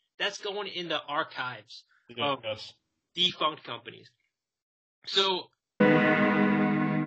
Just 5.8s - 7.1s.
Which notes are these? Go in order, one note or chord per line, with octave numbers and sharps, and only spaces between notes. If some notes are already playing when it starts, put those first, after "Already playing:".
Already playing: D#3 G#3 B3 B4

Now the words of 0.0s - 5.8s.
that's going in the archives of yes. defunct companies. So,